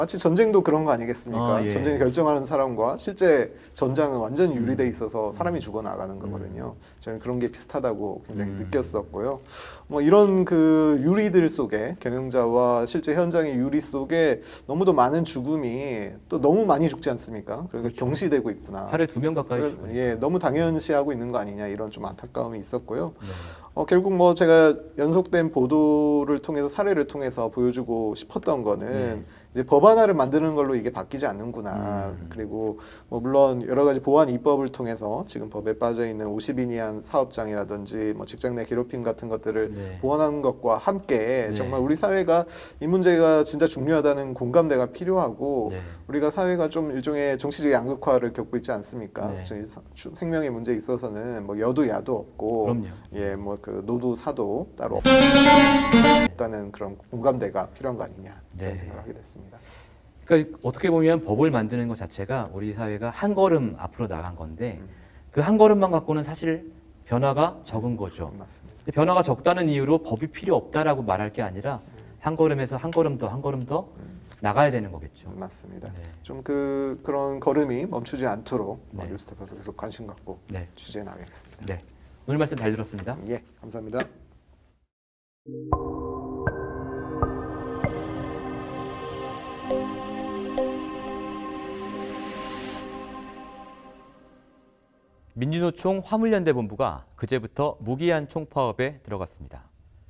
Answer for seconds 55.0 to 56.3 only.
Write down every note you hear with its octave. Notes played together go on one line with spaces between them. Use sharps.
C4
C#4
C#4
D4
C#4
A#3
D4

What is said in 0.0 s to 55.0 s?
마치 전쟁도 그런 거 아니겠습니까? 아, 예. 전쟁을 결정하는 사람과 실제 전장은 완전히 유리돼 있어서 사람이 죽어 나가는 거거든요. 저는 그런 게 비슷하다고 굉장히 음. 느꼈었고요. 뭐 이런 그 유리들 속에 경영자와 실제 현장의 유리 속에 너무도 많은 죽음이 또 너무 많이 죽지 않습니까? 그러니까 경시되고 있구나. 하루에 두 명 가까이. 예, 너무 당연시하고 있는 거 아니냐 이런 좀 안타까움이 있었고요. 네. 어, 결국 뭐 제가 연속된 보도를 통해서 사례를 통해서 보여주고 싶었던 거는 네. 이제 법안화를 만드는 걸로 이게 바뀌지 않는구나. 음. 그리고 뭐 물론 여러 가지 보안 입법을 통해서 지금 법에 빠져 있는 50인 이한 사업장이라든지 뭐 직장 내 괴롭힘 같은 것들을 네. 보완하는 것과 함께 네. 정말 우리 사회가 이 문제가 진짜 중요하다는 공감대가 필요하고 네. 우리가 사회가 좀 일종의 정치적 양극화를 겪고 있지 않습니까? 네. 생명의 문제에 있어서는 뭐 여도 야도 없고 그럼요. 예, 뭐그 노도 사도 따로 네.